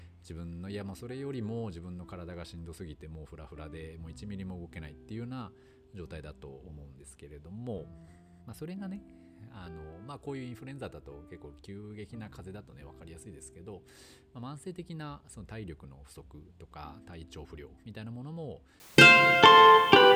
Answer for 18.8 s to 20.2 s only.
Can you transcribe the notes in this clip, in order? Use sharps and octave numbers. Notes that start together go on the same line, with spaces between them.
C5 F5
A4 C6
G4 B4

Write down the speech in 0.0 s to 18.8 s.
自分のいやもうそれよりも自分の体がしんどすぎてもうフラフラでもう1ミリも動けないっていうような 状態だと思うんですけれども、まあ、それがねあのまあ、こういうインフルエンザだと結構急激な風邪だとね分かりやすいですけど、まあ、慢性的なその体力の不足とか体調不良みたいなものも